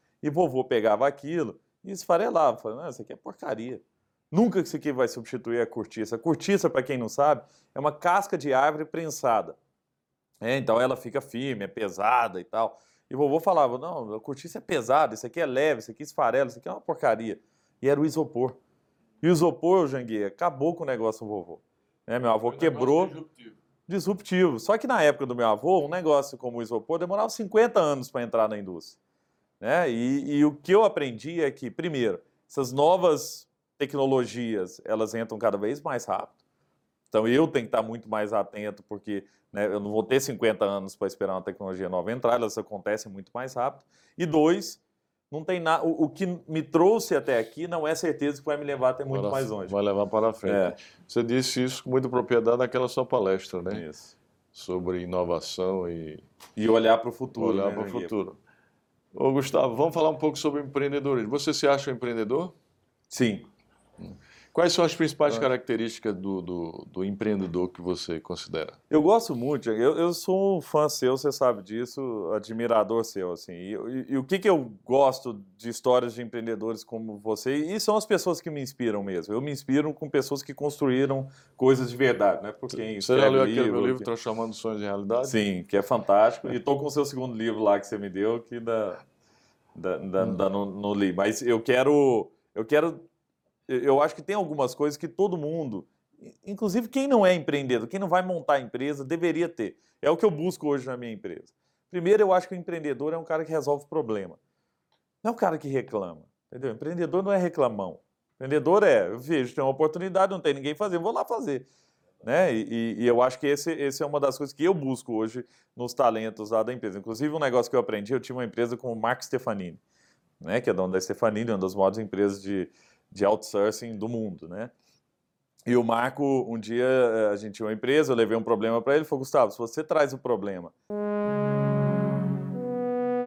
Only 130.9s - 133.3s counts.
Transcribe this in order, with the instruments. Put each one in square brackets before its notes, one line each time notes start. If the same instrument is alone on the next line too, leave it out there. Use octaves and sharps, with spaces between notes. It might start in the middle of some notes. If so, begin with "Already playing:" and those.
Already playing: [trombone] G#3
[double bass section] C#3 F#3
[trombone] B3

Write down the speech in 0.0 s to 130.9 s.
E vovô pegava aquilo e esfarelava, falando, não, isso aqui é porcaria. Nunca que isso aqui vai substituir a cortiça. A cortiça, para quem não sabe, é uma casca de árvore prensada. É, então ela fica firme, é pesada e tal. E o vovô falava: não, a cortiça é pesada, isso aqui é leve, isso aqui é esfarela, isso aqui é uma porcaria. E era o isopor. E o isopor, Janguê, acabou com o negócio do vovô. É, meu avô quebrou. Disruptivo. disruptivo. Só que na época do meu avô, um negócio como o isopor demorava 50 anos para entrar na indústria. Né? E, e o que eu aprendi é que, primeiro, essas novas tecnologias elas entram cada vez mais rápido. Então eu tenho que estar muito mais atento, porque né, eu não vou ter 50 anos para esperar uma tecnologia nova entrar, elas acontecem muito mais rápido. E dois, não tem nada. O, o, que me trouxe até aqui não é certeza que vai me levar até muito para, mais longe. Vai levar para frente. É. Você disse isso com muita propriedade naquela sua palestra, né? Isso. Sobre inovação e. E olhar para o futuro. Olhar né, para o futuro. Ô, Gustavo, vamos falar um pouco sobre empreendedorismo. Você se acha um empreendedor? Sim. Quais são as principais ah. características do, do, do, empreendedor que você considera? Eu gosto muito, eu, eu sou um fã seu, você sabe disso, admirador seu, assim. E, e, e, o que, que eu gosto de histórias de empreendedores como você, e são as pessoas que me inspiram mesmo. Eu me inspiro com pessoas que construíram coisas de verdade, né? Por quem você já leu aquele livro, meu livro, que... Transformando Sonhos em Realidade? Sim, que é fantástico. e estou com o seu segundo livro lá que você me deu, que da, da, da, hum. da no, no li. Mas eu quero... Eu quero eu acho que tem algumas coisas que todo mundo, inclusive quem não é empreendedor, quem não vai montar empresa, deveria ter. É o que eu busco hoje na minha empresa. Primeiro, eu acho que o empreendedor é um cara que resolve problema. Não é um cara que reclama. Entendeu? Empreendedor não é reclamão. Empreendedor é, eu vejo, tem uma oportunidade, não tem ninguém fazer, vou lá fazer. Né? E, e, eu acho que esse, esse é uma das coisas que eu busco hoje nos talentos lá da empresa. Inclusive, um negócio que eu aprendi, eu tinha uma empresa com o Mark Stefanini, né? que é dono da Stefanini, uma das maiores empresas de, de outsourcing do mundo. Né? E o Marco, um dia, eh, a gente tinha uma empresa, eu levei um problema para ele, ele falou, Gustavo, se você traz o problema